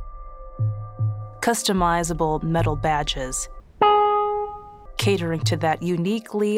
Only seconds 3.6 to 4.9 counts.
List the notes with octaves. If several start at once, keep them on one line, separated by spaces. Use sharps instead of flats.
G#4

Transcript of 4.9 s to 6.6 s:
catering to that uniquely